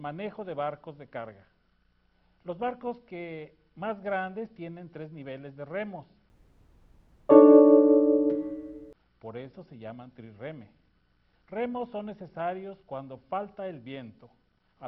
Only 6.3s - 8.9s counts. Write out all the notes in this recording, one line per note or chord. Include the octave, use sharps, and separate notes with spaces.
D4 D#4 A4 C#5 D5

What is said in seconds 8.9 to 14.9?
por eso se llaman trireme. Remos son necesarios cuando falta el viento a